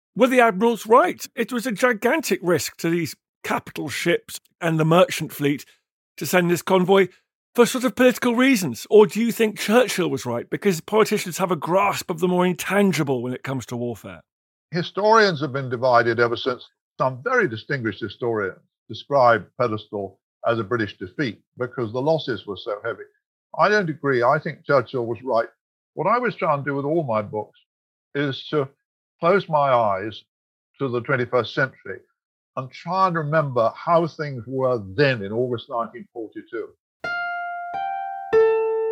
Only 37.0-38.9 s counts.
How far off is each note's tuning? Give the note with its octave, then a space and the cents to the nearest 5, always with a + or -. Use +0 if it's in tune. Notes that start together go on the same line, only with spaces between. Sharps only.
F5 +5
G5 -5
A4 +20